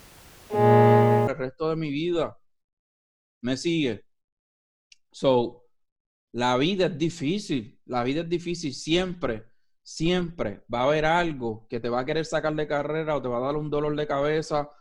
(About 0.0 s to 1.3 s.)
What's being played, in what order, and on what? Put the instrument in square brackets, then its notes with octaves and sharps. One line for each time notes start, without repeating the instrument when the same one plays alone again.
[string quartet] A#2 G#3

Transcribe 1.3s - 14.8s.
el resto de mi vida. ¿Me sigue? So, la vida es difícil, la vida es difícil siempre, siempre va a haber algo que te va a querer sacar de carrera o te va a dar un dolor de cabeza